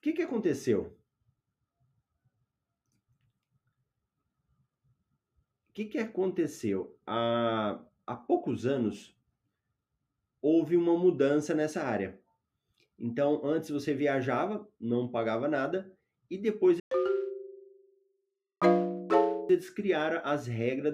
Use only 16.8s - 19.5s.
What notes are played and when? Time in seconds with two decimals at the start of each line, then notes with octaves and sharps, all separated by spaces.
16.91 F#4 C5
17.06 G4
18.62 F#3 D4 F4 B4 D#5 F5
19.10 E4 G#4 A4 C#5 F5 A5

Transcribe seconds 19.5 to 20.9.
eles criaram as regras